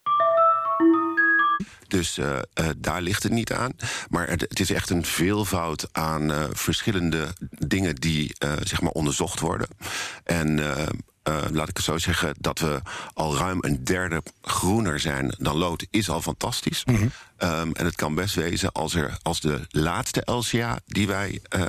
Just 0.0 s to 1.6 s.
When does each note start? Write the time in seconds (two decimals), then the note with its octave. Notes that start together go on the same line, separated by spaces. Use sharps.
0.06 D6
0.20 E5
0.37 E6
0.65 C#6
0.80 E4
0.94 D#6
1.17 G#6
1.39 D6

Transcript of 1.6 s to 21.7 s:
Dus eh, eh, daar ligt het niet aan. Maar het, het is echt een veelvoud aan verschillende dingen die zeg maar onderzocht worden. En. Eh, laat ik het zo zeggen, dat we al ruim een derde groener zijn dan lood, is al fantastisch. Ehm, en het kan best wezen als, er, als de laatste LCA die wij eh,